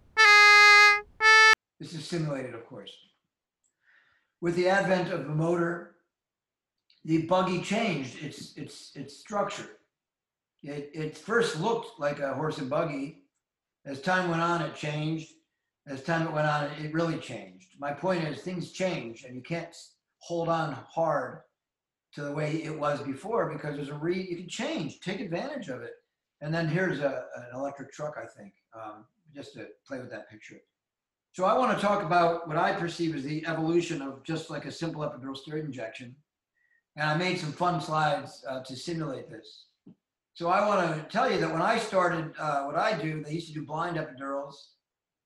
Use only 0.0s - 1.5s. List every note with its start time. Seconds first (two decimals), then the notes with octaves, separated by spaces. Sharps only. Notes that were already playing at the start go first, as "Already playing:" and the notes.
0.18 A4
0.25 G#4
1.23 A4